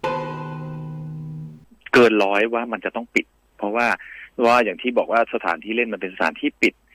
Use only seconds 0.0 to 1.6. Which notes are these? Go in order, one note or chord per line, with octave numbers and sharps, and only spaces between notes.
D#2 B2 B4 C5 A5